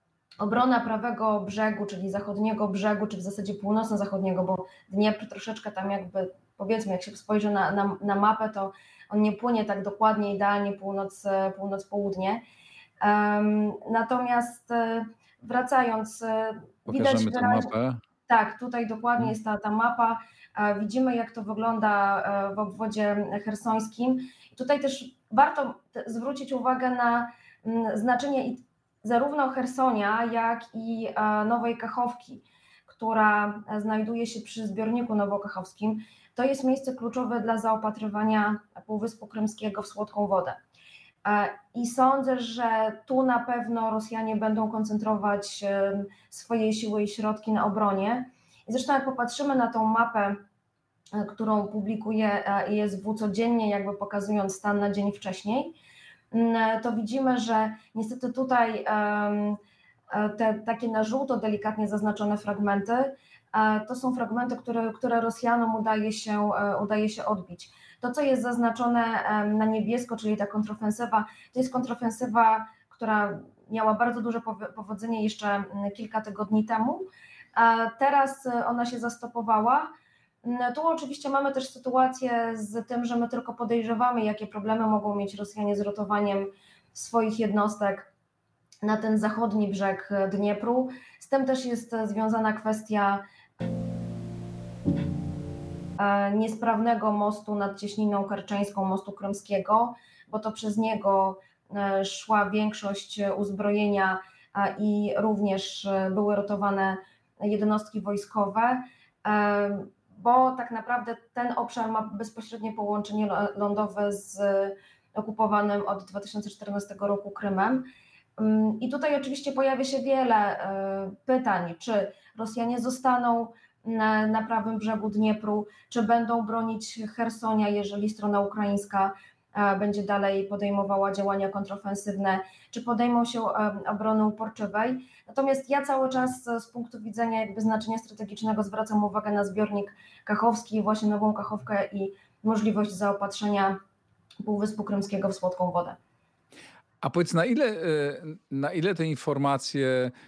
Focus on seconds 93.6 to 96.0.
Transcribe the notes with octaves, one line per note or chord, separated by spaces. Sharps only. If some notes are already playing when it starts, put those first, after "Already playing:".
Already playing: A#1 A#2 F3 A3 C4
F#1 F2 D3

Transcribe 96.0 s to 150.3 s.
niesprawnego mostu nad cieśniną kerczeńską, mostu krymskiego, bo to przez niego szła większość uzbrojenia i również były rotowane jednostki wojskowe, bo tak naprawdę ten obszar ma bezpośrednie połączenie lądowe z okupowanym od 2014 roku Krymem. Mm, I tutaj oczywiście pojawia się wiele e, pytań, czy Rosjanie zostaną na, na prawym brzegu Dniepru, czy będą bronić Hersonia, jeżeli strona ukraińska będzie dalej podejmowała działania kontrofensywne, czy podejmą się e, obrony uporczywej. Natomiast ja cały czas z punktu widzenia jakby znaczenia strategicznego zwracam uwagę na zbiornik kachowski, właśnie nową kachowkę i możliwość zaopatrzenia Półwyspu Krymskiego w słodką wodę. A powiedz, na ile, e, na ile te informacje